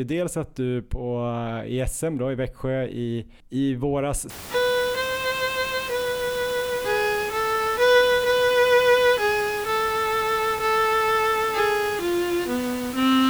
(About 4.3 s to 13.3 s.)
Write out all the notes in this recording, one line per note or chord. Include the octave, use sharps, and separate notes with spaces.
B4
C5
B4
G#4
A4
B4
B4
G#4
A4
A4
G#4
F4
B3
C4